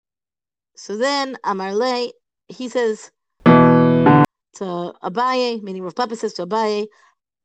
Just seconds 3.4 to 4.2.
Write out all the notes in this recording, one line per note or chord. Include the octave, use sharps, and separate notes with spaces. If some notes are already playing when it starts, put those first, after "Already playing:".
B2 E3
D3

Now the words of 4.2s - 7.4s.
to Abaye, meaning Rav Papa says to Abaye,